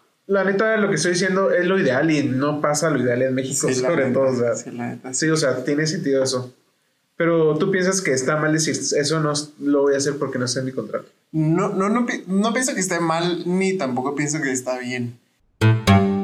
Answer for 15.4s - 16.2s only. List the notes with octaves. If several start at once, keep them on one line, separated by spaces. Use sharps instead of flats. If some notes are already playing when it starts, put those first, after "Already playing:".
A2
G2